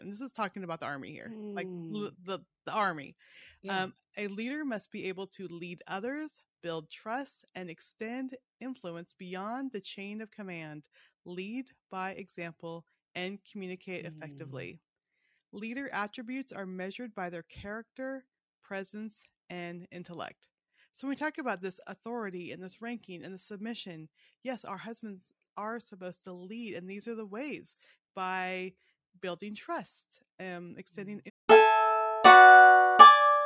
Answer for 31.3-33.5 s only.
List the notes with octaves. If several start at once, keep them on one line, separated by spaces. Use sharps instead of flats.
A4 E5 G#5
F#4 B4 D5 F#5
D5 G#5 D6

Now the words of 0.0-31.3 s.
And this is talking about the army here, mm. like l- the, the army. Yeah. Um, a leader must be able to lead others, build trust, and extend influence beyond the chain of command, lead by example, and communicate mm. effectively. Leader attributes are measured by their character, presence, and intellect. So when we talk about this authority and this ranking and the submission, yes, our husbands are supposed to lead, and these are the ways by building trust, um, extending mm-hmm.